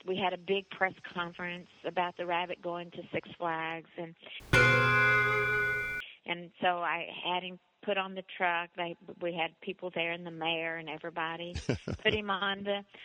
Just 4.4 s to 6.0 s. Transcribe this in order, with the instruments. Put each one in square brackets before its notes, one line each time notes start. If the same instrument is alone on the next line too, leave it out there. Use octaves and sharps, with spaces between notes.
[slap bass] B2 [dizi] G#4 [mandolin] B4 C5 F5 [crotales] F#6 C7 D7